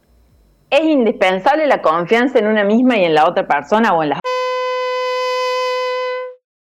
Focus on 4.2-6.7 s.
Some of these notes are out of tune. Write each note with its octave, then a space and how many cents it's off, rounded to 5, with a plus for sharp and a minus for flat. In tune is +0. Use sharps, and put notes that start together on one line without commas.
B4 +40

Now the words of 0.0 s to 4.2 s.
Es indispensable la confianza en una misma y en la otra persona o en las